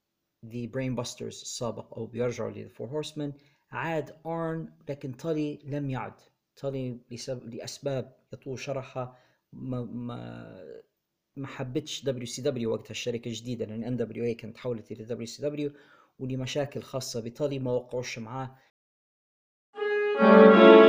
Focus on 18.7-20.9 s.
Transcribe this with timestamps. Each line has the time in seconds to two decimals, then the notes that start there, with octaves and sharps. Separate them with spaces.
19.78 G#4
20.17 F#3 G3 A3 C#4
20.51 A3 C#4 E4 F4 A4 C#5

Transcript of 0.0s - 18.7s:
The Brain Busters السابق أو بيرجعوا ل The Four Horsemen عاد ارن لكن تولي لم يعد. تولي لأسباب يطول شرحها ما ما ما حبتش WCW وقتها الشركة الجديدة لأن NWA كانت تحولت إلى WCW ولمشاكل خاصة بتولي ما وقعوش معاه